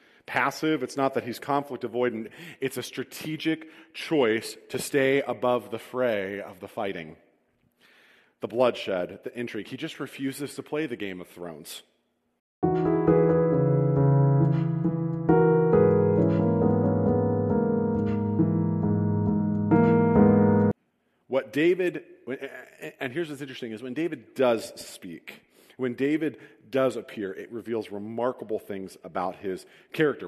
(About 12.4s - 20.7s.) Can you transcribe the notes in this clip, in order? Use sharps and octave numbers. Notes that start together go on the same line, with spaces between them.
E3 D#4 F#4
E4 G#4
E3 G#4 B4
G#4 B4
C#3
C#3
E3
E3
E3 F#4 A#4
G#2 G#4 B4
E3 C#4 E4
A#3
G#2 G#3 B3
A#3 C#4
G#2 G#3 B3
G#2 A#3
G#2
E3
G#2
G#2
E3 A#3
G#2 G#3 B3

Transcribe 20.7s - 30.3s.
What David, and here's what's interesting, is when David does speak, when David does appear, it reveals remarkable things about his character.